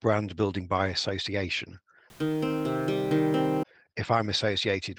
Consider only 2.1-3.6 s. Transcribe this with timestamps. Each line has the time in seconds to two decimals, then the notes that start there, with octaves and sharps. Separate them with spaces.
2.20 D#3
2.42 C4
2.65 C3
2.88 G3
3.11 D#3
3.34 C4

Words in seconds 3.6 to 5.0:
If I'm associated